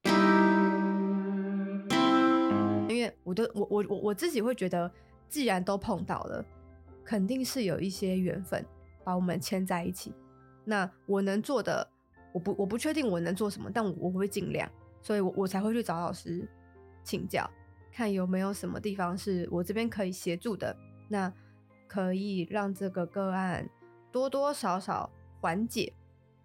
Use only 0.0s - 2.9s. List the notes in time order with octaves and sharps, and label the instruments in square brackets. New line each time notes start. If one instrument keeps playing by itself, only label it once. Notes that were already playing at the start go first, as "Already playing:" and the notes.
[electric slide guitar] G3 [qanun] D#4 E4 G4
[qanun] C4 E4
[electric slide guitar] G#2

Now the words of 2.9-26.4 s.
因为我都我我我我自己会觉得，既然都碰到了，肯定是有一些缘分把我们牵在一起。那我能做的，我不我不确定我能做什么，但我我会尽量。所以我我才会去找老师请教，看有没有什么地方是我这边可以协助的，那可以让这个个案多多少少缓解。